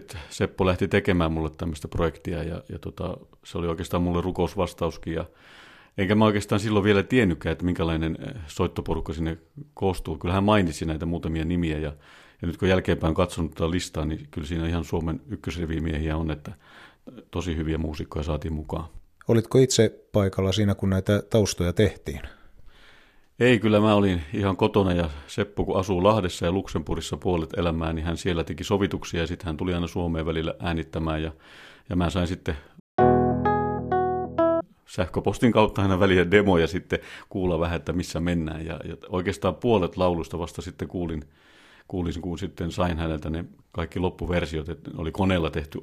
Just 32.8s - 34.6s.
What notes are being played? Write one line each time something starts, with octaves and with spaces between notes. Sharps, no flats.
E2 B2 G#3 F#4
G#4
F#4
E4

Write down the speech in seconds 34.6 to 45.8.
sähköpostin kautta aina väliä demoja sitten kuulla vähän, että missä mennään. Ja, ja oikeastaan puolet laulusta vasta sitten kuulin, kuulin, kun sitten sain häneltä ne kaikki loppuversiot, että oli koneella tehty